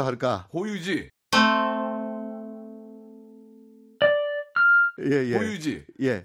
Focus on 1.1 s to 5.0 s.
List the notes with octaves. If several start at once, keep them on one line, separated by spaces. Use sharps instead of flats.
A3 C4
D5
F6